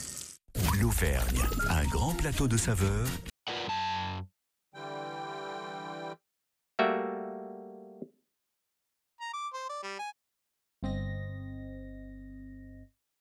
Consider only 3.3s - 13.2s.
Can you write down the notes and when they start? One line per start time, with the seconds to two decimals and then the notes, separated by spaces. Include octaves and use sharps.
3.48 F4 A#4 B4 D5 F#5
3.67 F#2 A5
4.74 D3 E3 G3 G5
6.79 G3 A3 A#3 F#4 E5 F#5
9.21 A#5
9.33 D6
9.53 C5
9.69 D5
9.83 G3
9.99 G#5
10.83 G1 C4 D#5 A#6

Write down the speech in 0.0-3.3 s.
L'Auvergne, un grand plateau de saveurs